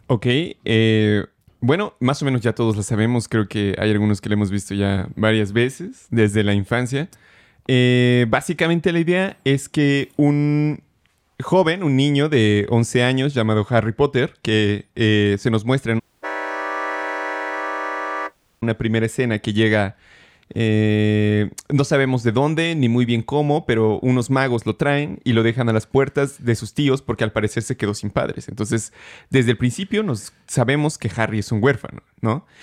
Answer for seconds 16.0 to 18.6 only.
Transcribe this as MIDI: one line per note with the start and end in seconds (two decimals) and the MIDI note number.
16.23 18.26 63
16.23 18.26 67
16.23 18.26 71
16.23 18.26 73
16.23 18.26 74
16.23 18.26 76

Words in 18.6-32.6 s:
una primera escena que llega eh, no sabemos de dónde ni muy bien cómo, pero unos magos lo traen y lo dejan a las puertas de sus tíos porque al parecer se quedó sin padres. Entonces, desde el principio nos sabemos que Harry es un huérfano, ¿no?